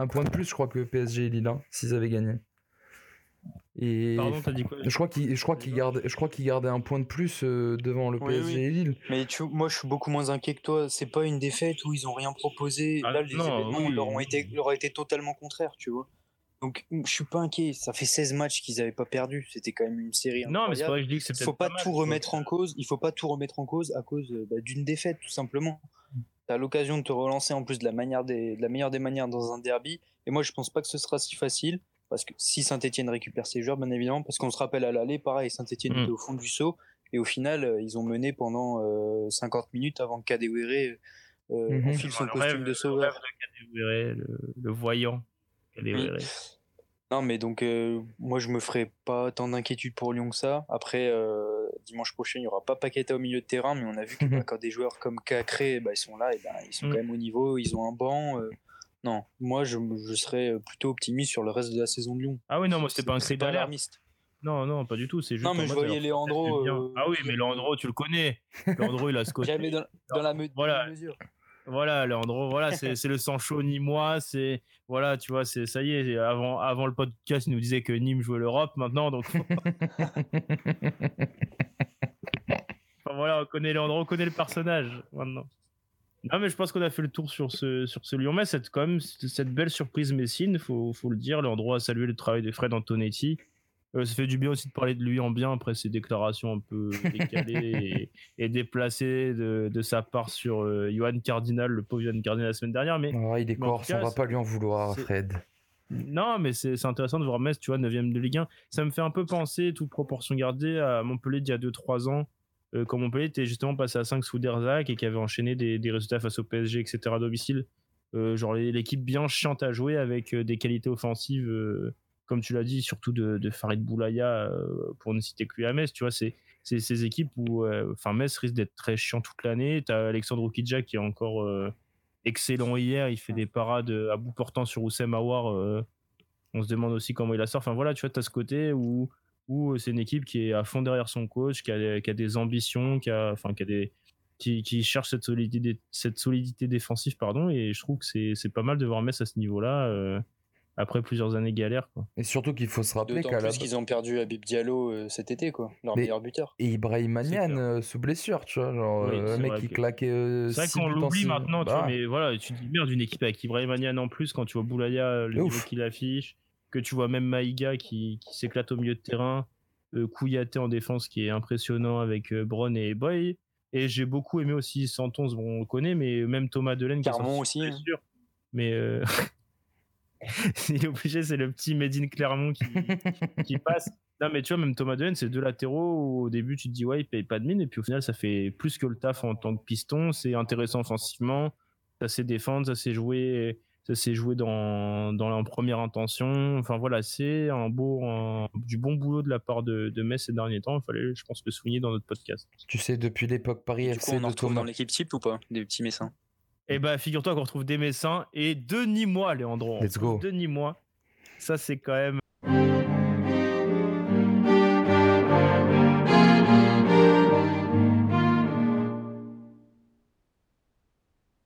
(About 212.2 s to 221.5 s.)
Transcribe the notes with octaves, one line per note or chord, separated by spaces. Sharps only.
G2 D3 G3 C4 G4
G2 D3 G#3
F3 C4 D#4 G4
F3 G#3 D4
G#2 G3 A#3
G3 D4 G4
G2 D#3 G3 D4 G4
G2 D3 F3 A#3 D4
D3 G3 A#3
C3 F3 A#3 F4 G#4
A#2 G3 A#3 F4 G#4
F3 G#3 D4 G4 A#4
G2 D#3 G3 D4
G#2 D#3 A#3
D#3 A#3 F4
A#2 G#3 D4